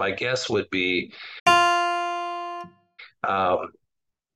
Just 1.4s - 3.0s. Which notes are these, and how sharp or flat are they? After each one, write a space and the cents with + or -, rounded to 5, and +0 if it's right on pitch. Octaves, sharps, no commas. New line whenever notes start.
F4 -5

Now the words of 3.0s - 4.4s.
um,